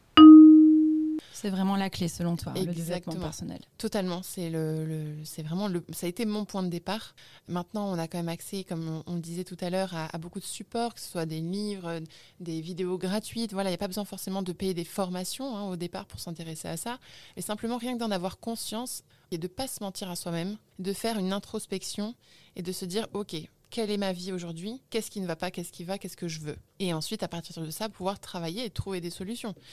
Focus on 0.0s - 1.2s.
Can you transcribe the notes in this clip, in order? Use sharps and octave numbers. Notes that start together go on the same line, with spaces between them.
D#4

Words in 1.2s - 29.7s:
C'est vraiment la clé selon toi, le développement personnel. Totalement, c'est le, c'est vraiment le, ça a été mon point de départ. Maintenant, on a quand même accès, comme on, le disait tout à l'heure, à, beaucoup de supports, que ce soit des livres, des vidéos gratuites. Voilà, il n'y a pas besoin forcément de payer des formations hein, au départ pour s'intéresser à ça, et simplement rien que d'en avoir conscience et de pas se mentir à soi-même, de faire une introspection et de se dire ok quelle est ma vie aujourd'hui, qu'est-ce qui ne va pas, qu'est-ce qui va, qu'est-ce que je veux. Et ensuite, à partir de ça, pouvoir travailler et trouver des solutions.